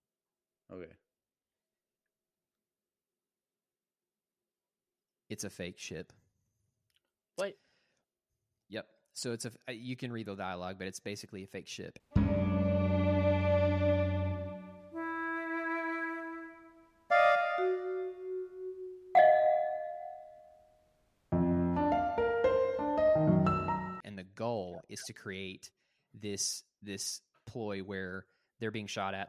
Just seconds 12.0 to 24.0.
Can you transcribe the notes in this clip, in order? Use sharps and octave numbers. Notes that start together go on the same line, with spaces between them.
F#2 G#3 C#4 D4
E4
D5 D#5 F5
F#4
D#5 F5 F#5
F2
D4
F5
A#4
C5
D4
D#5
D#3
F#2
E6
A#5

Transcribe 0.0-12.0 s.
Okay. It's a fake ship. Wait, Yep. So it's a uh, you can read the dialogue, but it's basically a fake ship,